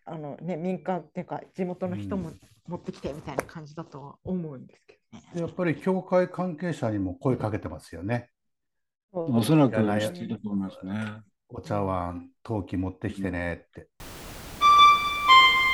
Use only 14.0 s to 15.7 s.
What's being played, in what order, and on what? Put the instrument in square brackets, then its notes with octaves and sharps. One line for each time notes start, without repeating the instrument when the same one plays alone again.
[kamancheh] D6
C6